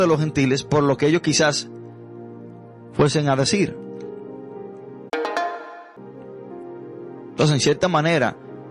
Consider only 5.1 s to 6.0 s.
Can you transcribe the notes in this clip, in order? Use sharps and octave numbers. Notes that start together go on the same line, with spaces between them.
D#3
G#3
F4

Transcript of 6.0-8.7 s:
Entonces, en cierta manera,